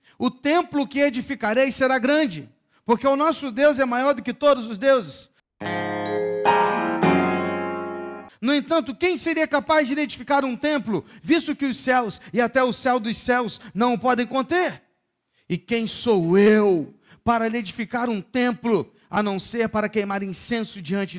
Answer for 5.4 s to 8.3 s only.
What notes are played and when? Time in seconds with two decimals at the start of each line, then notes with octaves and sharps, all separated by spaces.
5.61 G#2 F3 G5
6.06 G#4 C5
6.45 F3 G3 G#3 G#5 A#5
6.73 A#3 E4
7.03 F#2 G#3 C4 C#4 F4